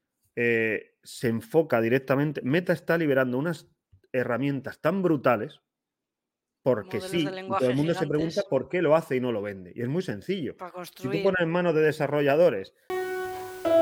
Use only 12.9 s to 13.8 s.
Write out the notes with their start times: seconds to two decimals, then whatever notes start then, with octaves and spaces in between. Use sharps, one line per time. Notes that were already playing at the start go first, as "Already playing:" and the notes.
Already playing: F#4
13.65 E4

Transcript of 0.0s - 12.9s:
eh, se enfoca directamente. Meta está liberando unas herramientas tan brutales porque sí, todo el mundo se pregunta por qué lo hace y no lo vende. Y es muy sencillo. Si tú pones en manos de desarrolladores